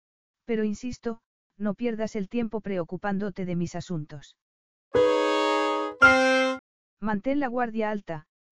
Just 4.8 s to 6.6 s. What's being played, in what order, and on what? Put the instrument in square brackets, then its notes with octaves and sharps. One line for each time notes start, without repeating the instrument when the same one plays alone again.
[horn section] D#4 G#4 C#5 [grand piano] B4
[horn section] C4 C5 [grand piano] F6 C7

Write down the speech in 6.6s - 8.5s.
Mantén la guardia alta,